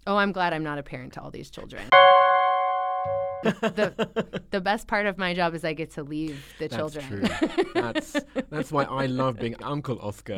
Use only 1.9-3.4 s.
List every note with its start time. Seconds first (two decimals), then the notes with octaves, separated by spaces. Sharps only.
1.92 C#5 F#5 C6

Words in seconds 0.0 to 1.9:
Oh, I'm glad I'm not a parent to all these children.